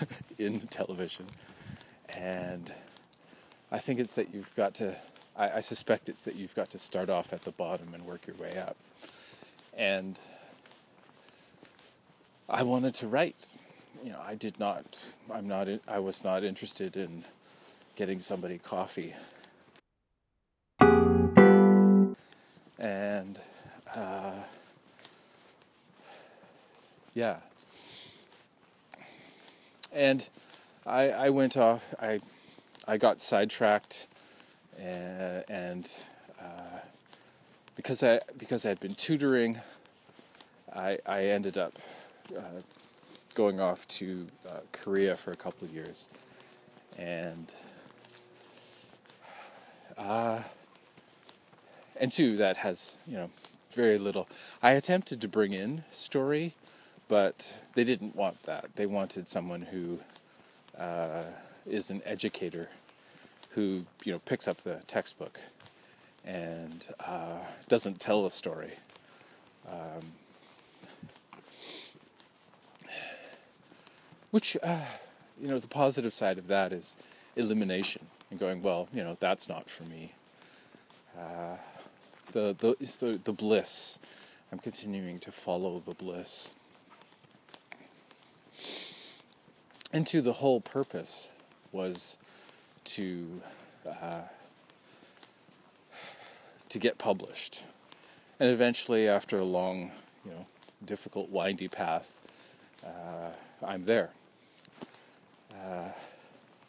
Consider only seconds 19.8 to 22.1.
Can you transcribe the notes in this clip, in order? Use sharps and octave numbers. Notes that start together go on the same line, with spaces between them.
F2 A#3 G4 G#4 F#5
G3 B3 F4 G4 A4 B4